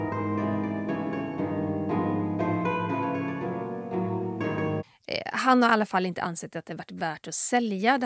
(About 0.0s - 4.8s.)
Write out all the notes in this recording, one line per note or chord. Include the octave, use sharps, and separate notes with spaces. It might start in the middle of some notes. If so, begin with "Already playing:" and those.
Already playing: G#2 E3 G#3 B3 A#4
C5
C3 E3 G#3 B3 D5
D5
C#3 E3 A3 C#5
C#5
G2 D#3 G#3
G#2 F3 G#3 B3
A2 F3 A3 C5
B4
C#3 F3 A3 B4
C#5
C#5
D5
A#2 F#3 B3
A2 F#3 A#3
G#2 D#3 G3 C#5
C#5